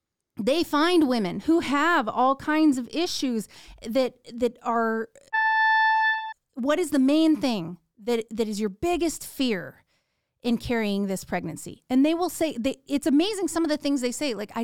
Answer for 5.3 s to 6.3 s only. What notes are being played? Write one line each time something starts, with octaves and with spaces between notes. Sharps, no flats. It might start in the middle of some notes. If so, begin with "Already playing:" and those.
A5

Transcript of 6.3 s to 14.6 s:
what is the main thing that that is your biggest fear in carrying this pregnancy? And they will say they, it's amazing some of the things they say like i